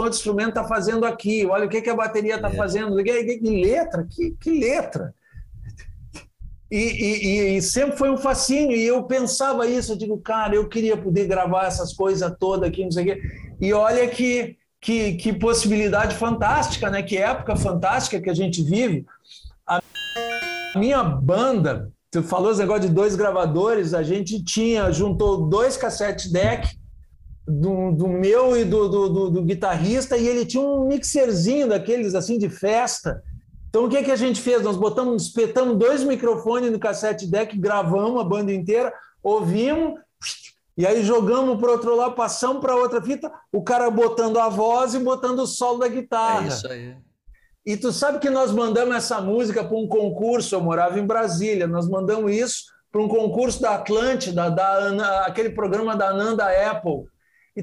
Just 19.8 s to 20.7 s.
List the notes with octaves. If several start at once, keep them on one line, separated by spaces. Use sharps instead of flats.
G#6 F7 G7
A#3
F#6 D7
F4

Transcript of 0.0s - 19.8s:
outro instrumento está fazendo aqui, olha o que, que a bateria está é. fazendo. Que, que letra, que, que letra. E, e, e, sempre foi um fascínio, e eu pensava isso, eu digo, cara, eu queria poder gravar essas coisas todas aqui, não sei o quê. E olha que, que, que possibilidade fantástica, né? Que época fantástica que a gente vive. A